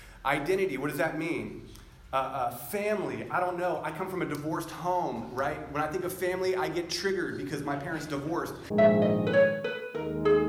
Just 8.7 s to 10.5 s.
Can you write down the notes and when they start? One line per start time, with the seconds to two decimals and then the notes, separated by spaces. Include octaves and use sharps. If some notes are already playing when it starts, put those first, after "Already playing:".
Already playing: A#1 G#2 D#3 G#3
8.78 E5
9.02 D#5
9.27 B4
9.33 C#5
9.64 B4
9.95 D#2 D#3 G#3 D#4 A#4
10.25 G#4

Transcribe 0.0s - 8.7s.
Identity, what does that mean? Uh, uh, family, I don't know. I come from a divorced home, right? When I think of family, I get triggered because my parents divorced.